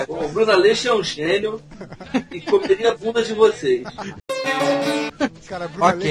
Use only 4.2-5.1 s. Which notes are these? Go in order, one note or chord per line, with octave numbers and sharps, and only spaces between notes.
C5
D3 C4
E2 C#3 C#5
A3 D4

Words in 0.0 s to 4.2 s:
Tá O Bruno Aleixo é um gênio e comeria a bunda de vocês.